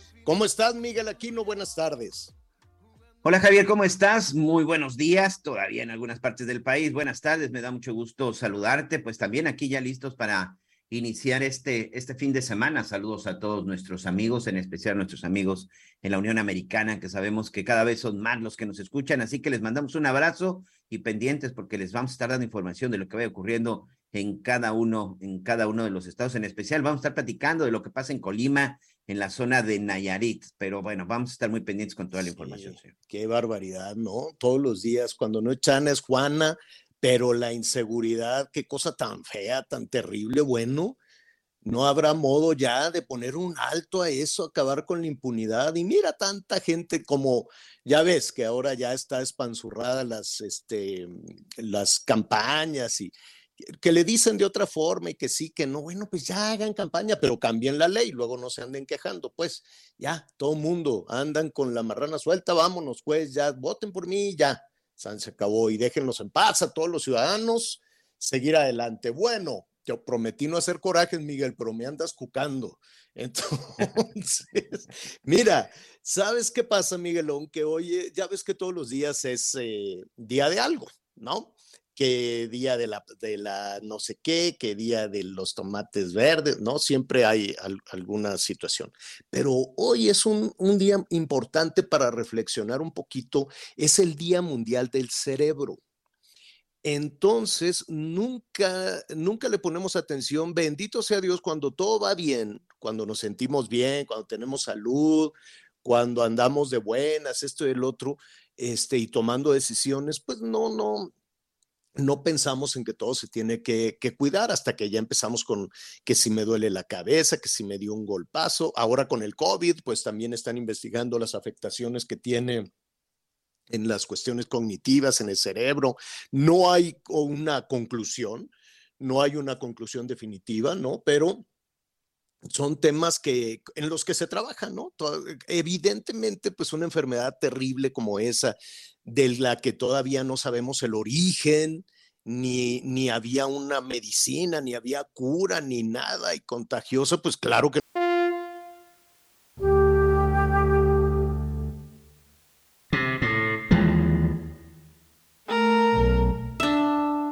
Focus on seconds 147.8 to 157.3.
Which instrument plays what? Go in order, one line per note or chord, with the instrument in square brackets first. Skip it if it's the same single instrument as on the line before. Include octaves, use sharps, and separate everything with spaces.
[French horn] F4
[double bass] D2 [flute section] G4
[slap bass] C3
A2
D#2 E3 F3 G#3
[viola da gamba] A3 [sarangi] A#4
[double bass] B1
[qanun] D4 E5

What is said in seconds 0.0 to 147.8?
¿Cómo estás, Miguel Aquino? Buenas tardes. Hola Javier, ¿cómo estás? Muy buenos días, todavía en algunas partes del país. Buenas tardes, me da mucho gusto saludarte. Pues también aquí ya listos para iniciar este, este fin de semana. Saludos a todos nuestros amigos, en especial nuestros amigos en la Unión Americana, que sabemos que cada vez son más los que nos escuchan. Así que les mandamos un abrazo y pendientes porque les vamos a estar dando información de lo que vaya ocurriendo en cada uno, en cada uno de los estados. En especial vamos a estar platicando de lo que pasa en Colima, en la zona de Nayarit. Pero bueno, vamos a estar muy pendientes con toda la información. Señor. Qué barbaridad, ¿no? Todos los días, cuando no es Chana, es Juana, pero la inseguridad, qué cosa tan fea, tan terrible, bueno, no habrá modo ya de poner un alto a eso, acabar con la impunidad. Y mira, tanta gente como, ya ves que ahora ya está espanzurrada las, este, las campañas y que le dicen de otra forma y que sí, que no, bueno, pues ya hagan campaña, pero cambien la ley, luego no se anden quejando, pues ya, todo mundo andan con la marrana suelta, vámonos, pues ya, voten por mí, ya, se acabó y déjenlos en paz a todos los ciudadanos, seguir adelante. Bueno, te prometí no hacer corajes, Miguel, pero me andas cucando. Entonces, mira, ¿sabes qué pasa, Miguelón? Que hoy, ya ves que todos los días es eh, día de algo, ¿no? Que día de la, de la no sé qué, que día de los tomates verdes, ¿no? Siempre hay al- alguna situación. Pero hoy es un, un día importante para reflexionar un poquito, es el Día Mundial del Cerebro. Entonces, nunca, nunca le ponemos atención, bendito sea Dios, cuando todo va bien, cuando nos sentimos bien, cuando tenemos salud, cuando andamos de buenas, esto y el otro, este, y tomando decisiones, pues no, no, no pensamos en que todo se tiene que, que cuidar hasta que ya empezamos con que si me duele la cabeza, que si me dio un golpazo. Ahora con el COVID, pues también están investigando las afectaciones que tiene en las cuestiones cognitivas, en el cerebro. No hay una conclusión, no hay una conclusión definitiva, ¿no? Pero son temas que en los que se trabaja, ¿no? To- Evidentemente, pues una enfermedad terrible como esa, de la que todavía no sabemos el origen, ni, ni había una medicina, ni había cura, ni nada, y contagiosa, pues claro que